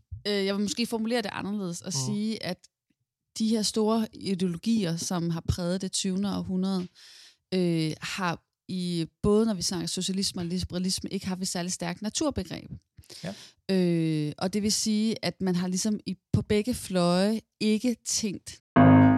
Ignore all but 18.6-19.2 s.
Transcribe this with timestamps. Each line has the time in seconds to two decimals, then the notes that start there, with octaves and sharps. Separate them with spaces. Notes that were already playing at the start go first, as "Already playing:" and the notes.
18.76 G#1